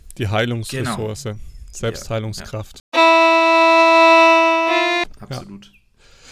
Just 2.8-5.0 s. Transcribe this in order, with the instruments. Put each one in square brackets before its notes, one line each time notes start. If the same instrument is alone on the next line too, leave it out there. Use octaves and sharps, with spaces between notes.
[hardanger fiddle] E4
F4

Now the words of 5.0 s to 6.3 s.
Ja, ja, absolut.